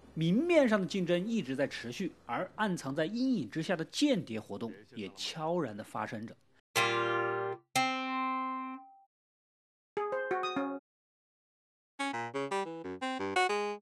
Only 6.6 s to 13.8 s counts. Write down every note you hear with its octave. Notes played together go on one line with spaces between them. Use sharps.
A#2 G3 F4
C4
G#4
C5
F#4
D#6
C#4
C#4
A#2
C#3
G3
E3
F#2
C4
G2
F#4
G#3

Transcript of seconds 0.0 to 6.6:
明面上的竞争一直在持续，而暗藏在阴影之下的间谍活动也悄然地发生着。